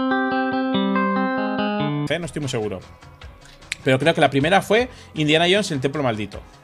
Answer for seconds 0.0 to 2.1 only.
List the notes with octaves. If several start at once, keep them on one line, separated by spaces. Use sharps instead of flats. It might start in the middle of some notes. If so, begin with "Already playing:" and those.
Already playing: C4
G4
C4
C4
G3
C5
C4
G#3
G#3
D3